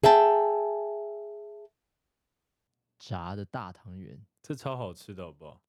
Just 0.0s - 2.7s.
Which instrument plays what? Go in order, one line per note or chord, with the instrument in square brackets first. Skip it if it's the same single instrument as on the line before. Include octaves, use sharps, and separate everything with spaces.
[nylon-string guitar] G#4 E5 G5 A5